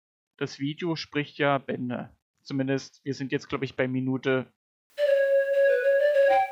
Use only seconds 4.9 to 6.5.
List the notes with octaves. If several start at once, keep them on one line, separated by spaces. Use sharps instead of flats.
D5
C#5
C#5
B4
C#5
D5
C#5
G5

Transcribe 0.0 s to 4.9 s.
das Video spricht ja Bände. Zumindest, wir sind jetzt, glaube ich, bei Minute